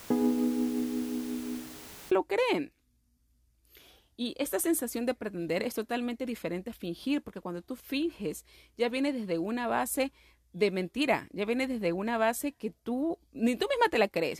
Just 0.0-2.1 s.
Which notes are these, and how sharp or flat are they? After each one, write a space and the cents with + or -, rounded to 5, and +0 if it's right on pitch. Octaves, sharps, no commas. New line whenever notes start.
B3 +0 D#4 +0 G#4 +0